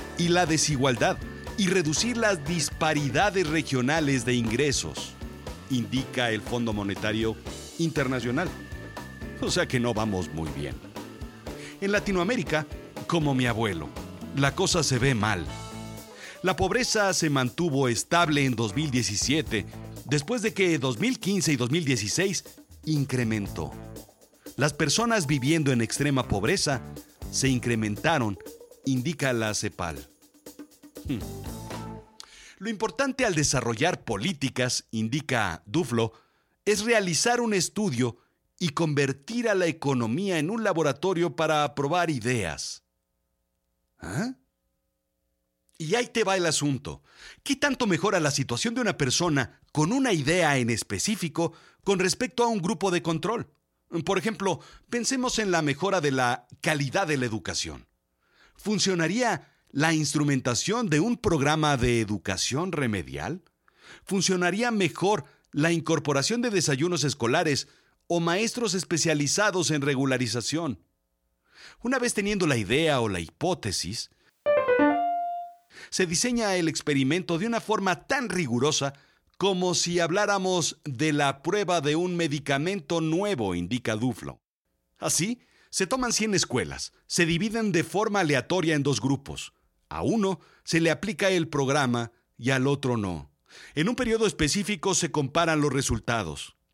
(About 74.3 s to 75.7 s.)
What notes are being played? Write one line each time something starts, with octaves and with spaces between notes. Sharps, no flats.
D5
C5
B4
D4
F5